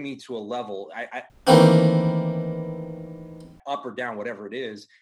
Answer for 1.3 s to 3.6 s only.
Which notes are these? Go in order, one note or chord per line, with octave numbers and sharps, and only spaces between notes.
D#3 E3 A3 A#3 C4 D4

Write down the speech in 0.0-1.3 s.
me to a level, I, I,